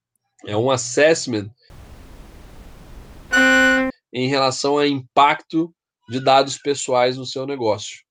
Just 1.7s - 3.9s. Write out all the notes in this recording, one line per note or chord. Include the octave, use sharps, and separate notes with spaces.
C4 F#6